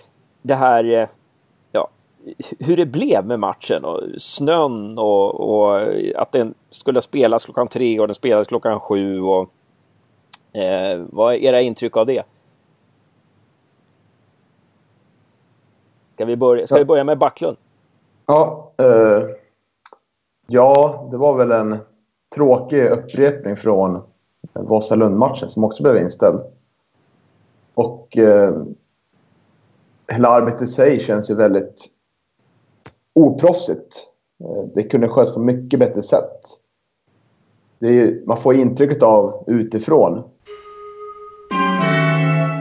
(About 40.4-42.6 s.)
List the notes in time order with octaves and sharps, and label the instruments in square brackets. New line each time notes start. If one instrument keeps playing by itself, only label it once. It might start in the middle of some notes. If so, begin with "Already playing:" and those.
[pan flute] G#4
[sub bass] F#3 [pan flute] C#4 [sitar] G4 [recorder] C6
[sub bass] D#3 [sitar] C4 F#4 A4 [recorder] E5